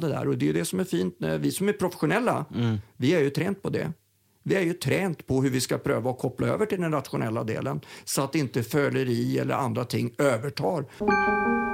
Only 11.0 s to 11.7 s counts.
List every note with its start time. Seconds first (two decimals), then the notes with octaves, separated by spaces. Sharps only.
11.01 G#3
11.08 G3 G#5 D6 G6 D7
11.27 G#3
11.45 A#3